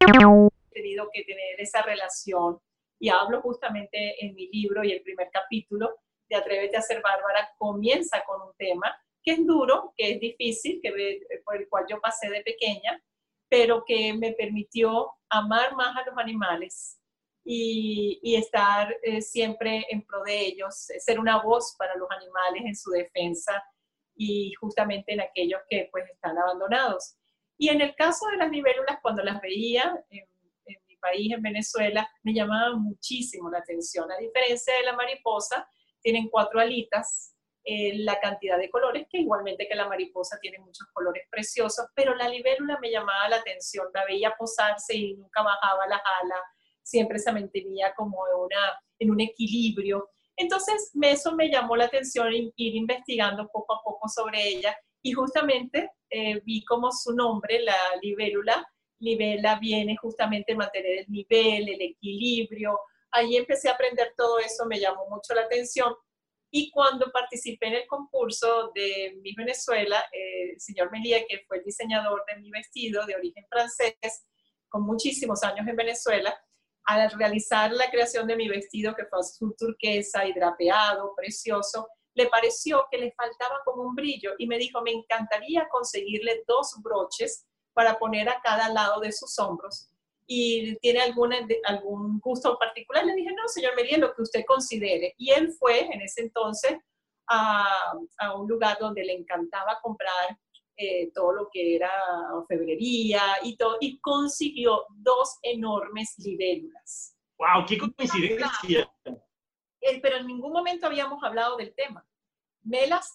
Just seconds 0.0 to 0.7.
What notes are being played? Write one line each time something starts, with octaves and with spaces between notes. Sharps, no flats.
F#4
G#3
C4
G#3